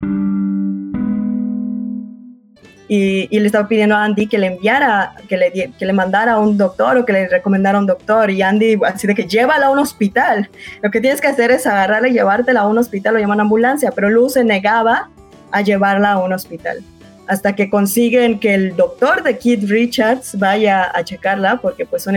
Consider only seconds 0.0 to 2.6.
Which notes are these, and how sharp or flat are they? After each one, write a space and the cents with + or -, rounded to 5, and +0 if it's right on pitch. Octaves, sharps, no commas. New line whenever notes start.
G3 +0 D4 +0
G#3 +0 B3 +0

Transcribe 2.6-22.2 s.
y, le estaba pidiendo a Andy que le enviara, que le, que le mandara a un doctor o que le recomendara a un doctor. Y Andy, así de que llévala a un hospital. Lo que tienes que hacer es agarrarla y llevártela a un hospital o llamar a ambulancia. Pero Luz se negaba a llevarla a un hospital. Hasta que consiguen que el doctor de Keith Richards vaya a checarla, porque pues son